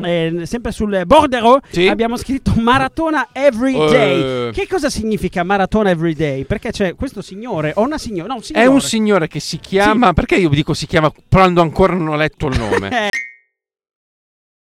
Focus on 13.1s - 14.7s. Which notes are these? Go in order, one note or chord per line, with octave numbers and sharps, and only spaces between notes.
A#6 C7 C#7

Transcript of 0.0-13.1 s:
eh, sempre sul Borderò Sì. abbiamo scritto maratona every day. Eh. Che cosa significa maratona every day? Perché c'è questo signore o una signora? No, un È signore. un signore che si chiama. Perché io dico si chiama quando ancora non ho letto il nome?